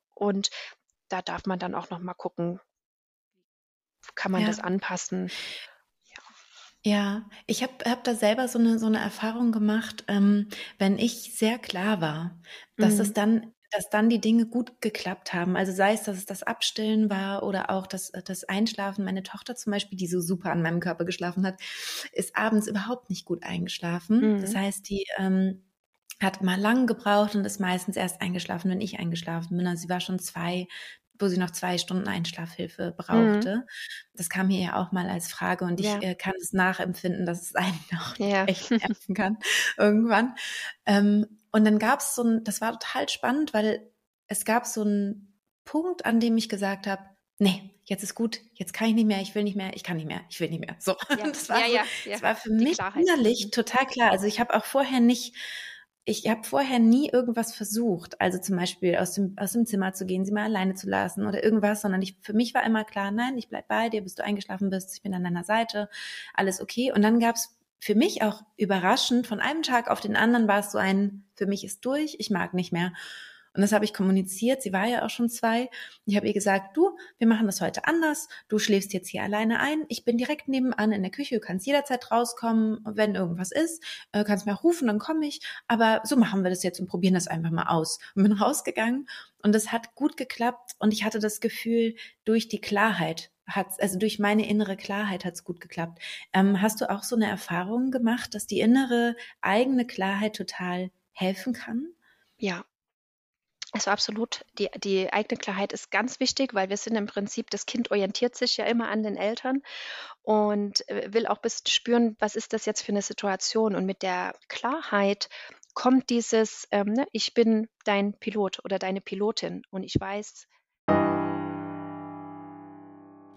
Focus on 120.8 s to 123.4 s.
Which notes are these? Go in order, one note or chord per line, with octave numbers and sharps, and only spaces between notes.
G2 E3 D#5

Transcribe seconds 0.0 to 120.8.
Und da darf man dann auch noch mal gucken, kann man ja. das anpassen. Ja, ich habe hab da selber so eine so eine Erfahrung gemacht, ähm, wenn ich sehr klar war, dass mhm. es dann dass dann die Dinge gut geklappt haben. Also sei es, dass es das Abstillen war oder auch das, das Einschlafen. Meine Tochter zum Beispiel, die so super an meinem Körper geschlafen hat, ist abends überhaupt nicht gut eingeschlafen. Mhm. Das heißt, die ähm, hat mal lang gebraucht und ist meistens erst eingeschlafen, wenn ich eingeschlafen bin. Also sie war schon zwei, wo sie noch zwei Stunden Einschlafhilfe brauchte. Mhm. Das kam mir ja auch mal als Frage und ich ja. äh, kann es nachempfinden, dass es einen auch ja. echt nerven kann irgendwann. Ähm, und dann gab es so ein, das war total spannend, weil es gab so einen Punkt, an dem ich gesagt habe, nee, jetzt ist gut, jetzt kann ich nicht mehr, ich will nicht mehr, ich kann nicht mehr, ich will nicht mehr. So, ja, das, war ja, so, ja, ja. das war für Die mich Klarheit. innerlich mhm. total klar. Also ich habe auch vorher nicht, ich habe vorher nie irgendwas versucht, also zum Beispiel aus dem, aus dem Zimmer zu gehen, sie mal alleine zu lassen oder irgendwas, sondern ich, für mich war immer klar, nein, ich bleib bei dir, bis du eingeschlafen bist, ich bin an deiner Seite, alles okay. Und dann gab's für mich auch überraschend, von einem Tag auf den anderen war es so ein, für mich ist durch, ich mag nicht mehr. Und das habe ich kommuniziert. Sie war ja auch schon zwei. Ich habe ihr gesagt, du, wir machen das heute anders. Du schläfst jetzt hier alleine ein. Ich bin direkt nebenan in der Küche. Du kannst jederzeit rauskommen, wenn irgendwas ist. Du äh, kannst mir rufen, dann komme ich. Aber so machen wir das jetzt und probieren das einfach mal aus. Und bin rausgegangen und es hat gut geklappt. Und ich hatte das Gefühl, durch die Klarheit hat's, also durch meine innere Klarheit hat's gut geklappt. Ähm, hast du auch so eine Erfahrung gemacht, dass die innere eigene Klarheit total helfen kann? Ja, also absolut, die, die eigene Klarheit ist ganz wichtig, weil wir sind im Prinzip, das Kind orientiert sich ja immer an den Eltern und äh, will auch bisschen spüren, was ist das jetzt für eine Situation. Und mit der Klarheit kommt dieses, ähm, ne, ich bin dein Pilot oder deine Pilotin und ich weiß